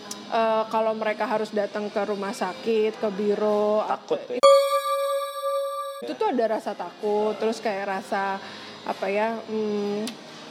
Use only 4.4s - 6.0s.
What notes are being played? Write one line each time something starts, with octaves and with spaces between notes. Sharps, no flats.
C#5 D6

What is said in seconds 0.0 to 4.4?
eh, kalau mereka harus datang ke rumah sakit, ke biro, Takut atau- ya.